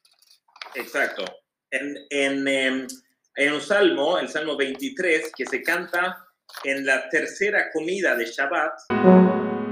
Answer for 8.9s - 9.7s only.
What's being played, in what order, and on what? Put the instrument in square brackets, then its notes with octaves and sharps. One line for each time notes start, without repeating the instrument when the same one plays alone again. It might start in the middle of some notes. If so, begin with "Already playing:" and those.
Already playing: [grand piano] A2 G#3 B3 F#4
[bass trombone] F#3